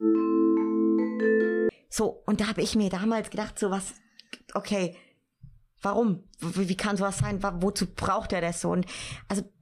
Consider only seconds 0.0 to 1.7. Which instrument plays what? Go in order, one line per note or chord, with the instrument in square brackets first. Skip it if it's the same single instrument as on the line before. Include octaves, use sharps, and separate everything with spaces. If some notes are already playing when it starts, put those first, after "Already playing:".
Already playing: [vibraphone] A3 E4 A4
C4
A3
A3 B4
A4
F4 B4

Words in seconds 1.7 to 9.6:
So, und da habe ich mir damals gedacht, so was okay, warum? Wie, wie kann sowas sein? Wozu braucht er das so? Und also